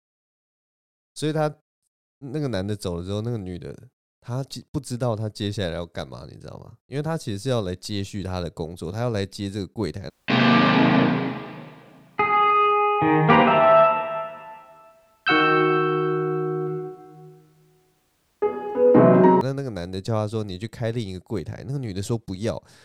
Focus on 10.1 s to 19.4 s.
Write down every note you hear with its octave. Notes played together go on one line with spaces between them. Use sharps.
D#2 C3
G#4
D#3
A#3 G4 B4 C5 A#5
E5 A5
D#3 F#4 F#5 E6 G6
G#4
B3
C3 E3 F#3 G#3 D#4 F#4
A#5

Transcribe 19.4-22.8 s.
那那个男的叫他说：“你去开另一个柜台。”那个女的说：“不要，